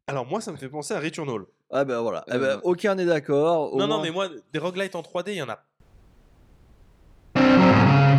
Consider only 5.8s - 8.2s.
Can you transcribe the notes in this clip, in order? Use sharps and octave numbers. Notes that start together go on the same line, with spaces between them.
C4 D4
F#3 C4
G#2 B2
C#3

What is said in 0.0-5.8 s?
Alors moi ça me fait penser à Returnal. Ah ben voilà, Eh ben, Euh, aucun n'est d'accord. non non mais moi des roguelites en 3D, il y en a